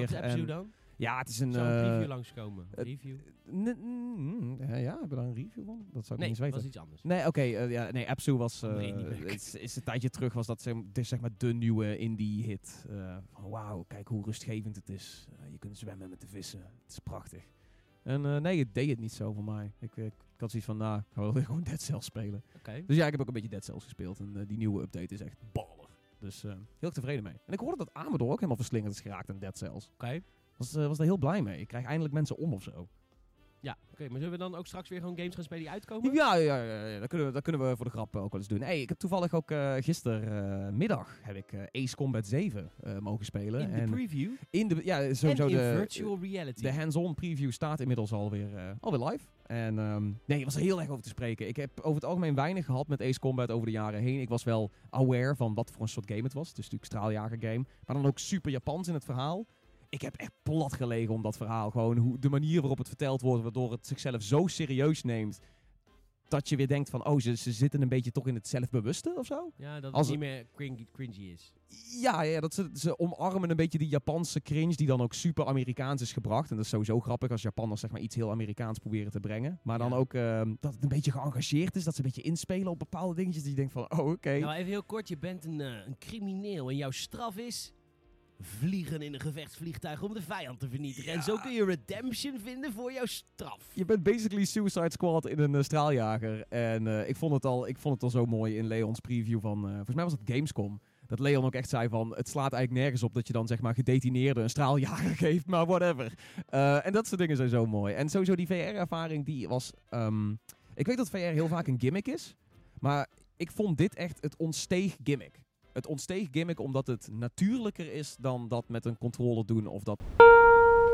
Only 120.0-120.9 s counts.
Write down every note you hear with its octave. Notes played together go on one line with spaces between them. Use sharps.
A#4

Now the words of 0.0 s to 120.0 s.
Wat is Abzu dan? Ja, het is een... Zou een uh, review langskomen? Uh, review? ja, hebben we daar een review van? Dat zou ik nee, niet eens weten. dat was iets anders. Nee, oké. Okay, uh, ja, nee, Abzu was... nee, is, is een tijdje terug was dat zeg, zeg maar de nieuwe indie hit. Wauw, kijk hoe rustgevend het is. je kunt zwemmen met de vissen. Het is prachtig. En uh, nee, het deed het niet zo voor mij. Ik, ik, ik had zoiets van, nou, ik wil gewoon Dead Cells spelen. Okay. Dus ja, ik heb ook een beetje Dead Cells gespeeld. En uh, die nieuwe update is echt baller. Dus uh, heel tevreden mee. En ik hoorde dat Amador ook helemaal verslingerd is geraakt aan Dead Cells. Oké. Okay. Was, was daar heel blij mee. Ik krijg eindelijk mensen om of zo. Ja, oké. Okay, maar zullen we dan ook straks weer gewoon games gaan spelen die uitkomen? Ja, ja, ja, ja. Dat, kunnen we, dat kunnen we voor de grap ook wel eens doen. Hey, ik heb toevallig ook uh, gistermiddag heb ik uh, Ace Combat 7 uh, mogen spelen. In de preview? In de, ja, sowieso en in de, virtual reality. De hands-on preview staat inmiddels alweer, alweer live. En um, nee, er was er heel erg over te spreken. Ik heb over het algemeen weinig gehad met Ace Combat over de jaren heen. Ik was wel aware van wat voor een soort game het was. Het is natuurlijk straaljager game. Maar dan ook super Japans in het verhaal ik heb echt plat gelegen om dat verhaal. Gewoon hoe, de manier waarop het verteld wordt, waardoor het zichzelf zo serieus neemt. Dat je weer denkt van, oh, ze, ze zitten een beetje toch in het zelfbewuste of zo. Ja, dat het niet meer cringy, cringy is. Ja, ja dat ze, ze omarmen een beetje die Japanse cringe die dan ook super Amerikaans is gebracht. En dat is sowieso grappig als Japanners zeg maar iets heel Amerikaans proberen te brengen. Maar dan Ja. ook uh, dat het een beetje geëngageerd is. Dat ze een beetje inspelen op bepaalde dingetjes. Dat je denkt van, oh, oké. Nou, even heel kort. Je bent een, uh, een crimineel en jouw straf is... Vliegen in een gevechtsvliegtuig om de vijand te vernietigen. En zo kun je redemption vinden voor jouw straf. Je bent basically Suicide Squad in een uh, straaljager. En uh, ik, vond het al, ik vond het al zo mooi in Leons preview van... Uh, volgens mij was het Gamescom. Dat Leon ook echt zei van... Het slaat eigenlijk nergens op dat je dan zeg maar gedetineerde een straaljager geeft. Maar whatever. En dat soort dingen zijn zo mooi. En sowieso die VR-ervaring die was... Um, ik weet dat VR heel vaak een gimmick is. Maar ik vond dit echt het onsteeg gimmick. Het ontsteeg gimmick omdat het natuurlijker is dan dat met een controller doen of dat